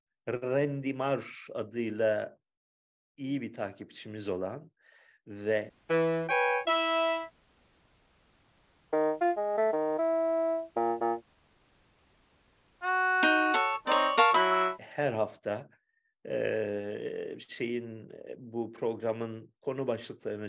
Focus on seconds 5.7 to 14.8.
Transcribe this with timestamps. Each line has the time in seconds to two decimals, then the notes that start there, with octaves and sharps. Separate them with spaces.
5.90 E3
6.29 B4 C#5 G5 G#5
6.67 E4 E5
8.92 D#3
9.21 F4
9.36 G#3
9.57 A3
9.73 D#3
9.98 E4
10.76 A#2
11.01 A#2
12.83 F#4
13.23 D#4
13.54 A4 C#5
13.87 C4 D#4 C#5 D5
14.18 A#4 F5 A5 C#6
14.34 F#3 E4 E5 B5